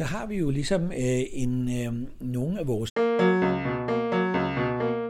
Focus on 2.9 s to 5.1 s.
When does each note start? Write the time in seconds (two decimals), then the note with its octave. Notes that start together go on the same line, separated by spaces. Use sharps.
2.96 A#3
3.19 F#3
3.42 C#2
3.65 B2
3.88 A#3
4.12 F#3
4.34 C#2
4.57 B2
4.80 A#3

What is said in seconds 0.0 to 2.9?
har vi jo ligesom øh, en, øh, nogle af vores